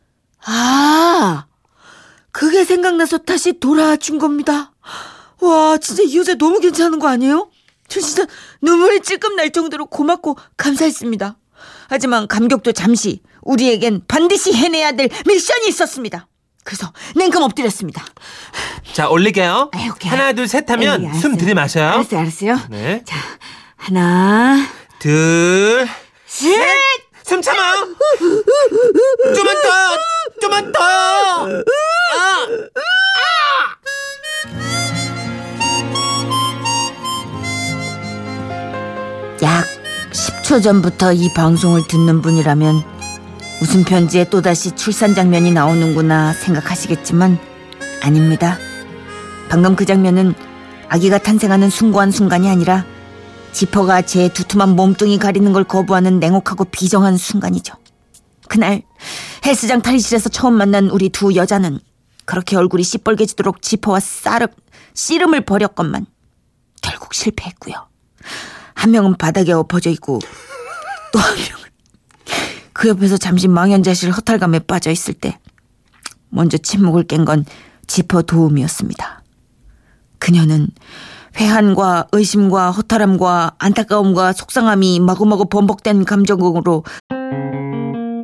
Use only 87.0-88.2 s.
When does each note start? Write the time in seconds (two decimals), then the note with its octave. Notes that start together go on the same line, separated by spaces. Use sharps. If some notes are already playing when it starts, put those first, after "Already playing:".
87.11 C4
87.32 C#3
87.53 C#3
87.73 A#3
87.94 A#3